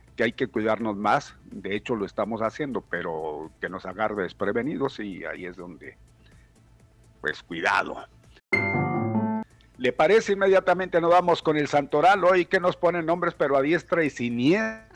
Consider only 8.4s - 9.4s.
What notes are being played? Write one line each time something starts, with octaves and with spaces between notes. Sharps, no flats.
G2 C7
D3 F3 A#3
A2
A3